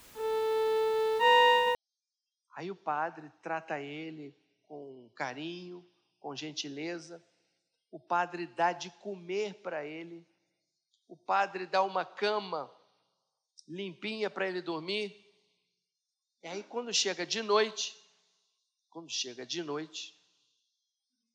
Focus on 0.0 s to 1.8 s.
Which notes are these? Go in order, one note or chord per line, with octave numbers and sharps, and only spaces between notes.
A4
B4 A#5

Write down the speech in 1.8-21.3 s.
Aí o padre trata ele com carinho, com gentileza. O padre dá de comer para ele. O padre dá uma cama limpinha para ele dormir. E aí, quando chega de noite, quando chega de noite,